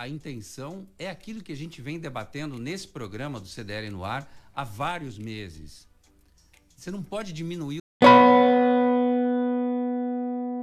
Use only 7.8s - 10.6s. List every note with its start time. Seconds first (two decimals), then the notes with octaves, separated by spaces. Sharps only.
8.02 B3 C#5 B5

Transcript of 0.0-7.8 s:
a intenção é aquilo que a gente vem debatendo nesse programa do CDL no ar há vários meses. Você não pode diminuir